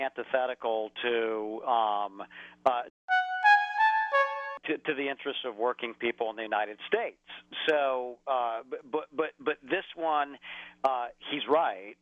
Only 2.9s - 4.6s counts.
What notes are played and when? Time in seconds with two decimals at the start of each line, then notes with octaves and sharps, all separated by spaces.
3.10 F#5
3.44 G#5
3.79 A5
4.13 C#5